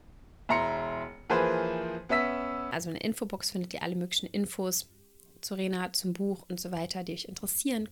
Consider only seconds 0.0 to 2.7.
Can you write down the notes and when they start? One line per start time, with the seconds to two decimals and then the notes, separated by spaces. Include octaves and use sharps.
0.49 E1 E4 A#5 C6 C#7
1.30 E3 F3 A#3 G#4 B4 C5
2.09 B3 C#4 E5 E6 B6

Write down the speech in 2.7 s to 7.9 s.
also in der Infobox findet ihr alle möglichen Infos zu Rena, zum Buch und so weiter, die euch interessieren